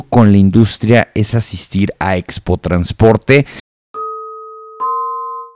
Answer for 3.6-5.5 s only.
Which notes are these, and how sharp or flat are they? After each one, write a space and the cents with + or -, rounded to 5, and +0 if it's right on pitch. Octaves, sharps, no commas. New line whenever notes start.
A4 +0 D#6 +20
A#4 +0 C6 -15 D#6 +25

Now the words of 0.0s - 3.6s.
con la industria es asistir a Expo Transporte